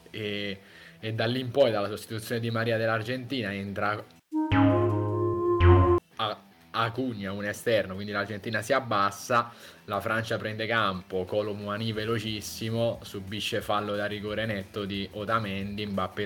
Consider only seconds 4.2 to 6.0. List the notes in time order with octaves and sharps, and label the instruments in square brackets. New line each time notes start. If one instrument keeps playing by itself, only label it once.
[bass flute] D#4
[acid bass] G#2 [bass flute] C#4
[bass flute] F4
D#4
F4
[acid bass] F2
F#2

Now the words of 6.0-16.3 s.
a, Acugna, un esterno, quindi l'Argentina si abbassa, la Francia prende campo, Colo Muani velocissimo, subisce fallo da rigore netto di Otamendi, Mbappé